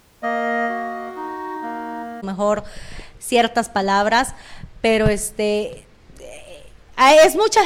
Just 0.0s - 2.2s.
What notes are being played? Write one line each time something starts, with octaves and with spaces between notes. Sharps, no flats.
A#3 D#5
F#4
D#4
A#3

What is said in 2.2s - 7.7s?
mejor ciertas palabras, pero este eh, es mucha